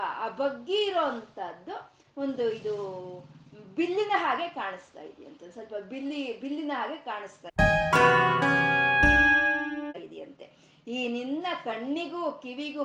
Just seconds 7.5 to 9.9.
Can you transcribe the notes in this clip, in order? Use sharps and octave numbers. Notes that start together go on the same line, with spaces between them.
D#3 E3 D#5 G5 G#5
F#2 C3 B3 F#4 B5 C#6 F6
C#4 G#5
D4 D#4